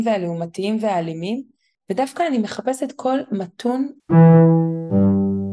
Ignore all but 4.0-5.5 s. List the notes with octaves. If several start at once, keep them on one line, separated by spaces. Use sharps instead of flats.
E3
G2